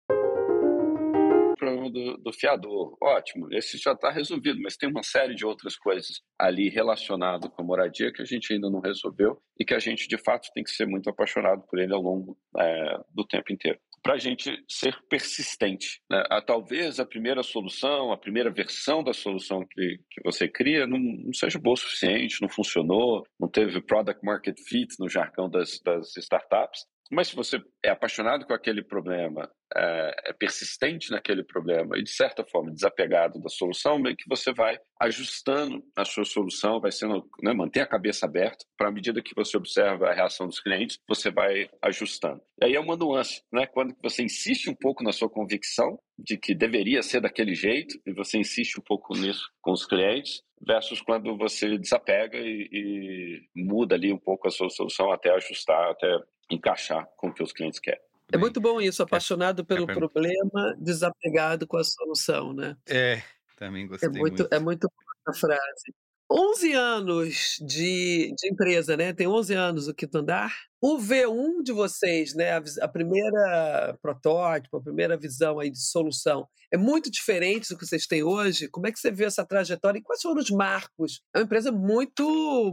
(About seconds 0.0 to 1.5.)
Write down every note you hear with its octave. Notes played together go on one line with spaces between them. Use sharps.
G#4 C5
G4 A#4
G4 A#4
F4 G#4
D4 F4
D#4
D#4
D#4 G4
F4 G#4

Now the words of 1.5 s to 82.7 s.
problema do, do fiador. Ótimo, esse já está resolvido, mas tem uma série de outras coisas ali relacionado com a moradia que a gente ainda não resolveu e que a gente, de fato, tem que ser muito apaixonado por ele ao longo é, do tempo inteiro para a gente ser persistente. Né? A, talvez a primeira solução, a primeira versão da solução que, que você cria não, não, seja boa o suficiente, não funcionou, não teve product market fit no jargão das, das startups, mas se você é apaixonado com aquele problema, é, é, persistente naquele problema e, de certa forma, desapegado da solução, meio que você vai ajustando a sua solução, vai sendo, né, manter a cabeça aberta, para à medida que você observa a reação dos clientes, você vai ajustando. E aí é uma nuance, né? Quando você insiste um pouco na sua convicção de que deveria ser daquele jeito, e você insiste um pouco nisso com os clientes, versus quando você desapega e, e muda ali um pouco a sua solução até ajustar, até encaixar com o que os clientes querem. É muito bom isso, apaixonado pelo é, problema, desapegado com a solução, né? É, também gostei é muito. muito. É muito boa a frase. 11 anos de, de empresa, né? Tem 11 anos o Quinto Andar. O V1 de vocês, né? A, a, primeira protótipo, a primeira visão aí de solução, é muito diferente do que vocês têm hoje? Como é que você vê essa trajetória e quais foram os marcos? É uma empresa muito,